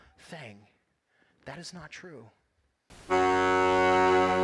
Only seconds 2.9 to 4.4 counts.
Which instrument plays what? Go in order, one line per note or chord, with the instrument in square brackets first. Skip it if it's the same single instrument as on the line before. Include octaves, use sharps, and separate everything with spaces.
[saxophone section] F#2 F#3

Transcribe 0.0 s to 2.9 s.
thing. That is not true.